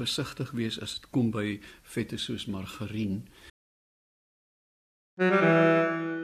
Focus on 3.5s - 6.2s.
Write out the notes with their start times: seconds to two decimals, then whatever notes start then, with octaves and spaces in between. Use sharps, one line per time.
5.20 F#3
5.31 G3
5.41 E3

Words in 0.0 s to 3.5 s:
versigtig wees as dit kom by vette soos margarien.